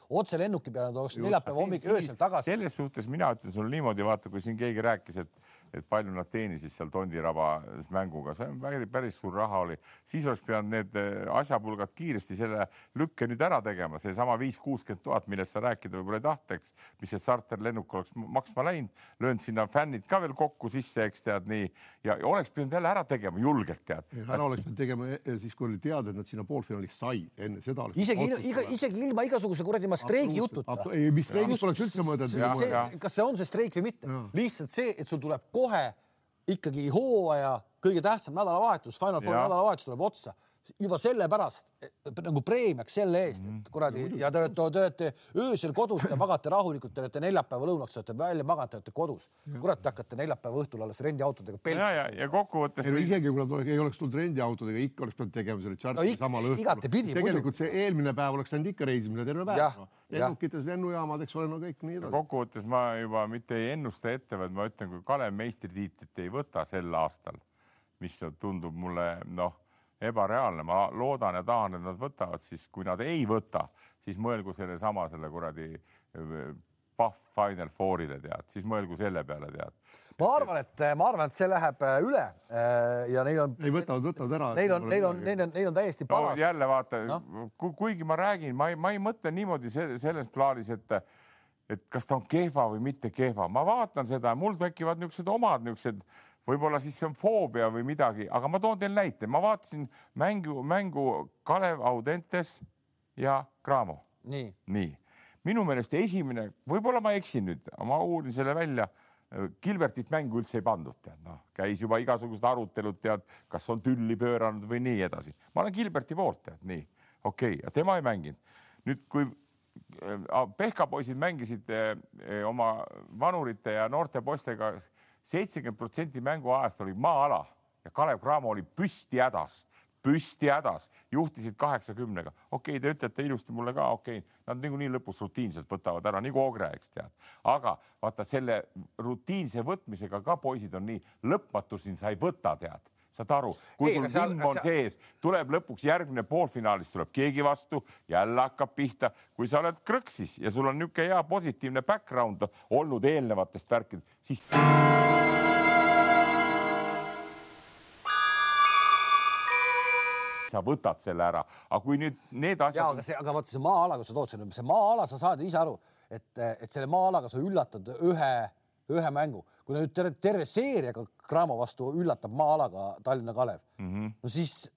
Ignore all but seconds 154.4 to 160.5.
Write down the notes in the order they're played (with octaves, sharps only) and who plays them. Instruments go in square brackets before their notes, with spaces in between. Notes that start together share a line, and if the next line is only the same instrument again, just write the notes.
[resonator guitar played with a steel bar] E2 B2 D3 [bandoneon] D#3 G#3 [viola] E4 [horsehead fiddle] F5
[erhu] D6 [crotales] D#6 F#6 G#6
[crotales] D#6 C#7 D#7
[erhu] B4 [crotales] A#6 D7
[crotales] D7